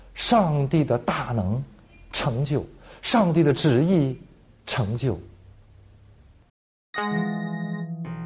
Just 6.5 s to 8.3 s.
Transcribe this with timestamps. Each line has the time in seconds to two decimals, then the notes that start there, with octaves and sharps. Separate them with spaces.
6.94 G#3 F#5 D#6 A#6
7.10 E3 F3
8.04 B1